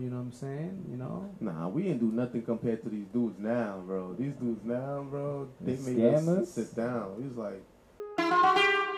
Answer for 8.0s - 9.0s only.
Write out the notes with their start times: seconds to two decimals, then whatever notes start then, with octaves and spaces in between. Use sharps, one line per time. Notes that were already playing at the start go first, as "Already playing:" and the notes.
Already playing: G#4
8.18 E4
8.31 F4
8.43 F#4
8.56 G4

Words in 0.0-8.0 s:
You know what I'm saying? You know. Nah, we didn't do nothing compared to these dudes now, bro. These dudes now, bro, they The made scammers? us sit down. We was like,